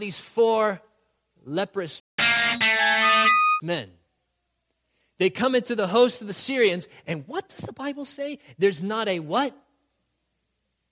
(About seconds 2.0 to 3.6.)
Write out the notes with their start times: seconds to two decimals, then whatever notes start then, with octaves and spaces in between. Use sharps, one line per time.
2.19 D2 A#3
2.61 A3
2.80 G#5
3.03 D#6
3.25 D#6